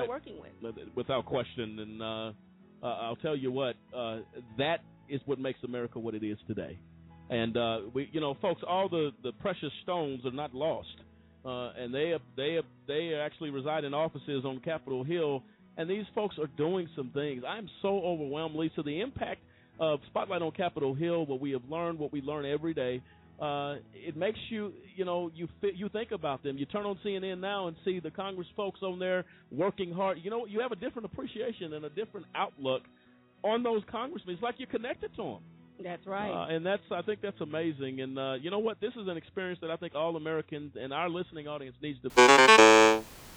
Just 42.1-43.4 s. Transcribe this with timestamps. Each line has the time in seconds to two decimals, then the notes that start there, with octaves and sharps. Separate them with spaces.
42.18 B2
42.28 C#3
42.38 C3
42.48 A3
42.58 A2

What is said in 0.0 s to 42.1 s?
there working with without question. And uh, uh, I'll tell you what, uh, that is what makes America what it is today. And uh, we, you know, folks, all the the precious stones are not lost, uh, and they they they actually reside in offices on Capitol Hill. And these folks are doing some things. I'm so overwhelmed, Lisa. The impact of Spotlight on Capitol Hill, what we have learned, what we learn every day, uh, it makes you, you know, you fi- you think about them. You turn on CNN now and see the Congress folks on there working hard. You know, you have a different appreciation and a different outlook on those congressmen. It's like you're connected to them. that's right Uh, and that's I think that's amazing. And uh, you know what? This is an experience that I think all Americans and our listening audience needs to